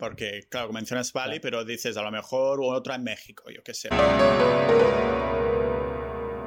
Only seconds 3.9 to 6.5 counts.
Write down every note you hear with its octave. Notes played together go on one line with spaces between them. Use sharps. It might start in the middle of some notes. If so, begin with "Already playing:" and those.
Already playing: C#2 B2 F#3 E5
D5
C#5
B4
A#4
B4